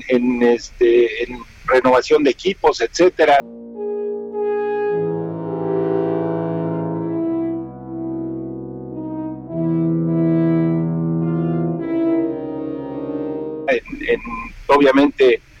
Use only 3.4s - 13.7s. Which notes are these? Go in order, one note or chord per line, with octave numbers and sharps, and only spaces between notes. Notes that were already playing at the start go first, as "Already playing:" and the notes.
Already playing: A#1 A#2
G#4
G#4
A1 G#2 E3
G4
F4
E4
C2 B2
E4
D#4
E2 C3 E3 E4
E4
F4
C#2 C3 D#3 E4
D#4
D4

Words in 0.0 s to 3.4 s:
en, este, en renovación de equipos, etcétera,